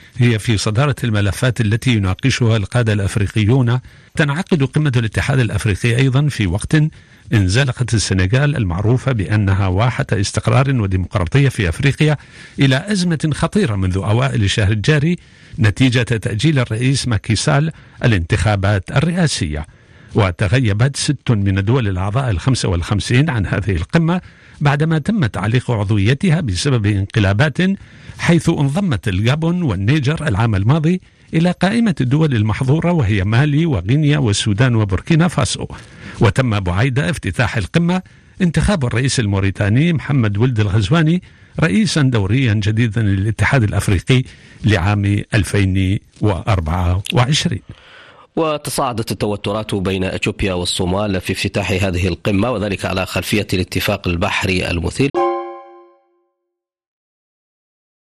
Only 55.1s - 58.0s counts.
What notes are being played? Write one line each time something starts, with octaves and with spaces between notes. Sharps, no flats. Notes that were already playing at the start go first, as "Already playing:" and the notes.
F4 C#5 G5 C6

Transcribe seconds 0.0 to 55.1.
هي في صدارة الملفات التي يناقشها القادة الأفريقيون. تنعقد قمة الاتحاد الأفريقي أيضا في وقت انزلقت السنغال المعروفة بأنها واحة استقرار وديمقراطية في أفريقيا إلى أزمة خطيرة منذ أوائل الشهر الجاري نتيجة تأجيل الرئيس ماكيسال الانتخابات الرئاسية. وتغيبت ست من الدول الأعضاء الخمسة والخمسين عن هذه القمة بعدما تم تعليق عضويتها بسبب انقلابات حيث انضمت الجابون والنيجر العام الماضي إلى قائمة الدول المحظورة وهي مالي وغينيا والسودان وبوركينا فاسو. وتم بعيد افتتاح القمة انتخاب الرئيس الموريتاني محمد ولد الغزواني رئيسا دوريا جديدا للاتحاد الأفريقي لعام 2024 وتصاعدت التوترات بين إثيوبيا والصومال في افتتاح هذه القمة وذلك على خلفية الاتفاق البحري المثير